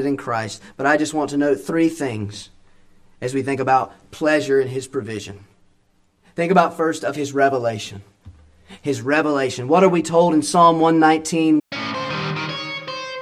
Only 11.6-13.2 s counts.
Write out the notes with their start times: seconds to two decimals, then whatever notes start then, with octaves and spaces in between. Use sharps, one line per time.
11.72 A2 C#4
11.95 D2 C5
12.10 D#3 G3
12.36 D#3
12.49 C#5
12.88 C5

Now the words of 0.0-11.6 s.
in Christ, but I just want to note three things as we think about pleasure in His provision. Think about first of His revelation. His revelation. What are we told in Psalm 119,